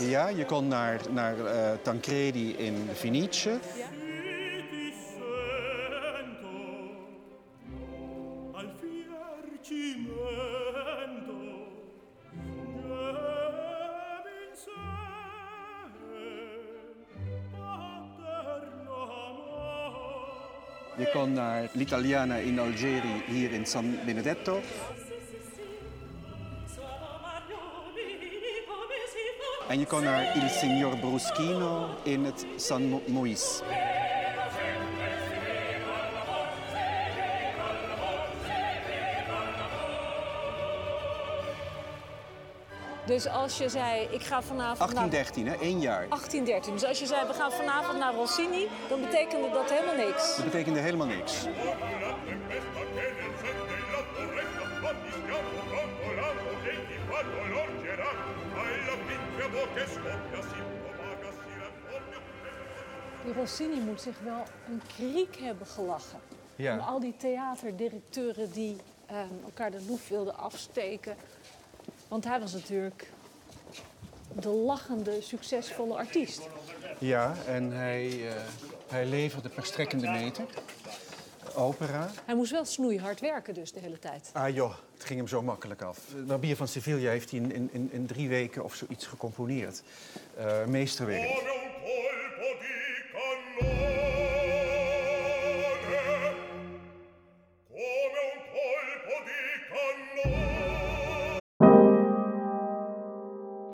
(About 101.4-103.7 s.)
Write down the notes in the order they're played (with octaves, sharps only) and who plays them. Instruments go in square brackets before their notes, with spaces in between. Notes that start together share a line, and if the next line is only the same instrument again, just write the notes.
[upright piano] G3 G#3 A#3 C4 G4 D#5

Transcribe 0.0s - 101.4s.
ja, je kon naar, naar eh, Tancredi in Venetië. ti Je kon naar L'Italiana in Algeri, hier in San Benedetto. En je kon naar Il Signor Bruschino in het San Moïse. Dus als je zei, ik ga vanavond naar 1813, hè? één jaar. 1813. Dus als je zei, we gaan vanavond naar Rossini, dan betekende dat helemaal niks. Dat betekende helemaal niks. Die Rossini moet zich wel een kriek hebben gelachen. Ja. Om al die theaterdirecteuren die eh, elkaar de loef wilden afsteken. Want hij was natuurlijk de lachende, succesvolle artiest. Ja, en hij, eh, hij leverde per strekkende meter. Opera. Hij moest wel snoeihard werken dus de hele tijd. Ah joh, het ging hem zo makkelijk af. Barbier van Sevilla heeft hij in, in, in, drie weken of zoiets gecomponeerd. Eh, meesterwerk.